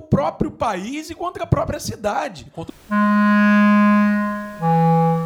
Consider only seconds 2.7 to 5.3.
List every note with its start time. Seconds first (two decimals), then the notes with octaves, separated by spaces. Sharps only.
2.91 G#3
4.60 E3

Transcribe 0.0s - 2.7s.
próprio país e contra a própria cidade Contra